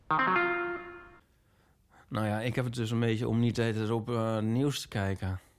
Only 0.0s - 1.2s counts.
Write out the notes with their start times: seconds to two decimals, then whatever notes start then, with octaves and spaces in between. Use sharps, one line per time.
0.11 D#3
0.19 C4
0.27 F#3
0.36 F4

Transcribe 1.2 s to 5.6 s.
nou ja, ik heb het dus een beetje om niet de hele tijd op eh, nieuws te kijken.